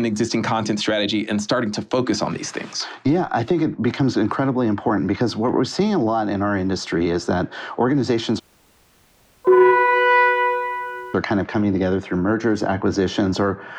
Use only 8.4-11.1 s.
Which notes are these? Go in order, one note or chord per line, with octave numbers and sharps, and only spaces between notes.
F#4 B4